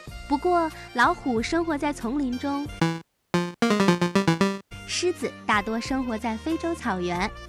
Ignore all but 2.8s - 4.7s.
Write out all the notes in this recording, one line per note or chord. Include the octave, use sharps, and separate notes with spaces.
E3
F3
A#3
G#3
G3
F3
F3
G3
E3
G3